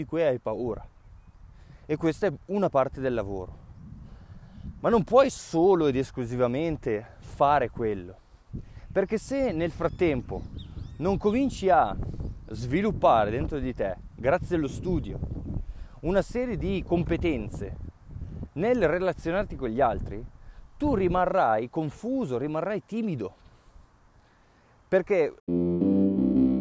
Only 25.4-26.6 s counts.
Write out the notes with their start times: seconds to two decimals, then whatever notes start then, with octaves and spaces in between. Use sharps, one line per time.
25.48 F2
25.80 G2
26.16 C2
26.34 C2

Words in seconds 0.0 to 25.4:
cui hai paura. E questa è una parte del lavoro. Ma non puoi solo ed esclusivamente fare quello. Perché se nel frattempo non cominci a sviluppare dentro di te, grazie allo studio, una serie di competenze nel relazionarti con gli altri, tu rimarrai confuso, rimarrai timido, perché